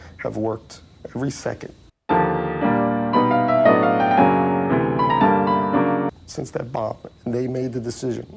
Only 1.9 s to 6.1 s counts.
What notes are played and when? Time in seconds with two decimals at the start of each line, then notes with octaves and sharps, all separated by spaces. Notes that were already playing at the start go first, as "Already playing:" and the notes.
2.09 D#2 D3 F3 A#3 A5
2.61 A#2 G3 A#3 D4
3.13 B2 G3 B3 D#4 B5
3.31 F5
3.48 E5
3.65 A2 F#3 B3 D4 D#5
3.83 F5
4.00 G5
4.11 G5
4.17 F#2 C#3 F#3 A#3 D4 G#5
4.70 D2 C3 E3
4.99 B5
5.10 A#5
5.21 G2 D3 G3 A#3 A5
5.47 B5
5.73 C#3 F#3 A#3 D4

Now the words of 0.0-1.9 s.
have worked every second